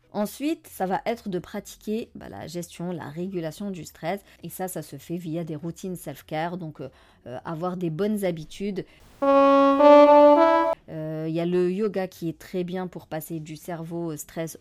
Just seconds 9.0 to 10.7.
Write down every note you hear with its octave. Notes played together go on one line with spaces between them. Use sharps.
C#4
D4
D4
E4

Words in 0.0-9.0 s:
Ensuite, ça va être de pratiquer bah, la gestion, la régulation du stress. Et ça, ça se fait via des routines self-care. Donc, euh, euh, avoir des bonnes habitudes.